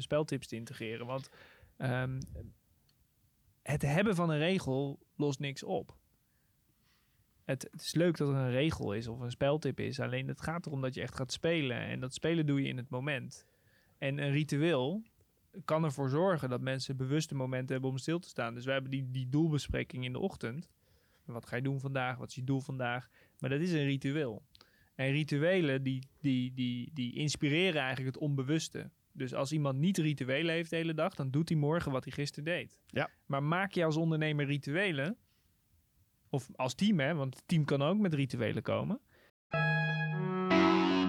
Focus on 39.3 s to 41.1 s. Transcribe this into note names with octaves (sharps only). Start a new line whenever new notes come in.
D#3 E5 G#5
F#3
F#2 C#4 E4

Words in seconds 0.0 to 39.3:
speltips te integreren. Want ehm, het hebben van een regel lost niks op. Het, het is leuk dat er een regel is of een speltip is, alleen het gaat erom dat je echt gaat spelen en dat spelen doe je in het moment. En een ritueel kan ervoor zorgen dat mensen bewuste momenten hebben om stil te staan. Dus we hebben die, die doelbespreking in de ochtend. Wat ga je doen vandaag? Wat is je doel vandaag? Maar dat is een ritueel. En rituelen die, die, die, die inspireren eigenlijk het onbewuste. Dus als iemand niet rituelen heeft de hele dag, dan doet hij morgen wat hij gisteren deed. Ja. Maar maak je als ondernemer rituelen, of als team, hè, want het team kan ook met rituelen komen.